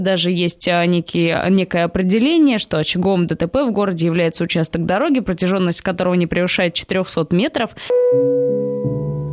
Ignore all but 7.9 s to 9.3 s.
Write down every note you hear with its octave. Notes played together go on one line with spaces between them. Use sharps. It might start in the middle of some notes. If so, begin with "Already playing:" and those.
Already playing: B4
C#3
G#3
D2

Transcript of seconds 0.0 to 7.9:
Даже есть а, некие, некое определение, что очагом ДТП в городе является участок дороги, протяженность которого не превышает 400 метров,